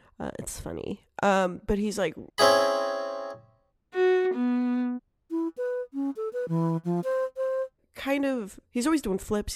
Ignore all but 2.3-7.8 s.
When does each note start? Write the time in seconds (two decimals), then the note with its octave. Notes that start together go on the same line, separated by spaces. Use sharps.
2.38 C4 C#4 E4 G#4 B5
3.94 F#4
4.34 B3
5.31 E4
5.58 B4
5.94 C#4
6.16 A4
6.33 B4
6.48 E3
6.85 F3
7.04 C5
7.37 C5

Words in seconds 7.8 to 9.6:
kind of, he's always doing flips.